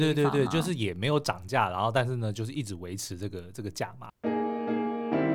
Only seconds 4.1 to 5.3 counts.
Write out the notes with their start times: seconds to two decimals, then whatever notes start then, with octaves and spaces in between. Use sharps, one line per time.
4.24 A#3 D#4 G#4
4.67 A#3 D#4 G#4
5.11 D#3 G3 C4 E4